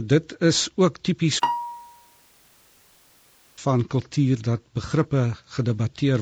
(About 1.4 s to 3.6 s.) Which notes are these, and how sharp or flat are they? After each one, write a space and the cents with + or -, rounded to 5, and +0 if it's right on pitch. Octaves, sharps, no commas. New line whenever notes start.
A#5 +35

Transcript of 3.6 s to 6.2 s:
van kultuur dat begrippe gedebatteer